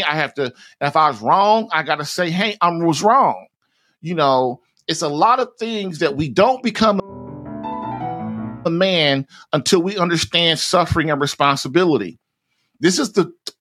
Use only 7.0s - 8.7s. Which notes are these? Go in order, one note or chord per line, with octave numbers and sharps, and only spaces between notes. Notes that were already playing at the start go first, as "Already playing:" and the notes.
Already playing: G3
E1
D3
D2
B3 A5
B5
B1 A5
G5
E3 F#5
A2
B1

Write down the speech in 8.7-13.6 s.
a man until we understand suffering and responsibility. This is the